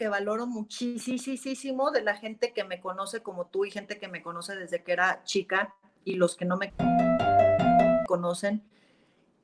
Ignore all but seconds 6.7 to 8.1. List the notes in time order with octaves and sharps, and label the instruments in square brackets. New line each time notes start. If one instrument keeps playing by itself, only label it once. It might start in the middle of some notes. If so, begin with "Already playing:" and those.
[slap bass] F3 B3 [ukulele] F5
[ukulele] E5
[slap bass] G2 [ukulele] F5
[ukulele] E5
[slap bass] F3 B3 [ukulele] F5
[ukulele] E5